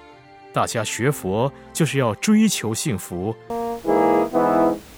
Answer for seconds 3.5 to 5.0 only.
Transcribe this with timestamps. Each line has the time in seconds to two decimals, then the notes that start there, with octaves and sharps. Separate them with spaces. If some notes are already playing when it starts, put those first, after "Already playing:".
Already playing: A#3
3.84 G#2 E3 A#3 E4 G#4
4.32 G#2 E3 B3 E4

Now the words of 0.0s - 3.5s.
大家学佛就是要追求幸福，